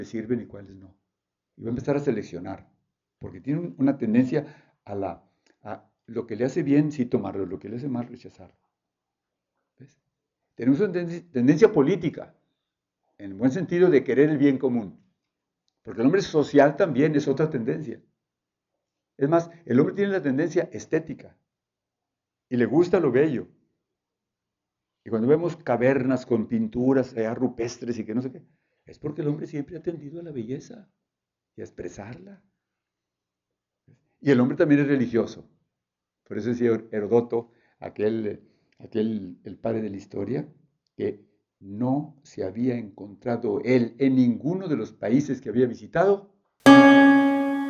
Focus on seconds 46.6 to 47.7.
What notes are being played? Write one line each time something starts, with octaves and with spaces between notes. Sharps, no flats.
C#4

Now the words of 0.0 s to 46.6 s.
le sirven y cuáles no y va a empezar a seleccionar, porque tiene una tendencia a, la, a lo que le hace bien, sí tomarlo, lo que le hace mal, rechazarlo. ¿Ves? Tenemos una tendencia política, en el buen sentido de querer el bien común, porque el hombre social también es otra tendencia. Es más, el hombre tiene la tendencia estética y le gusta lo bello. Y cuando vemos cavernas con pinturas rupestres y que no sé qué, es porque el hombre siempre ha tendido a la belleza y a expresarla. Y el hombre también es religioso. Por eso decía Herodoto, aquel, aquel, el padre de la historia, que no se había encontrado él en ninguno de los países que había visitado